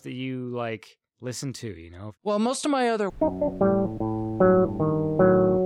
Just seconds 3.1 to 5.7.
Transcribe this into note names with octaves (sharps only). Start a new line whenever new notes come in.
F#2 D#4
D4
A2 G3
A2
G2 F#3
D#3
A2 F#3